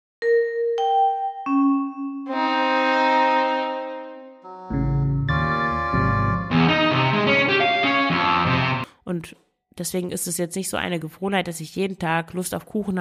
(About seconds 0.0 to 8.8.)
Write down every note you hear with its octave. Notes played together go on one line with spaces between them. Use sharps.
A#4
G5
C#4
C4 D#4
F#3
A1 A2 C#3
D#2 C#4 F4 D5 A6
G#1 C3 F3
E2
D#4
C3
G#3
C#4
G4
F5
C#4
F2
C3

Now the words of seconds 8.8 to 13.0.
und deswegen ist es jetzt nicht so eine Gewohnheit, dass ich jeden Tag Lust auf Kuchen